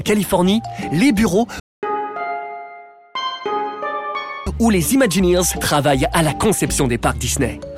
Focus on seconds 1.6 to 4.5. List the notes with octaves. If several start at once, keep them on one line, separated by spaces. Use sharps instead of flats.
G#4
F5
C6
G#4
D5
C#6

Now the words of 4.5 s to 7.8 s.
où les Imagineers travaillent à la conception des parcs Disney.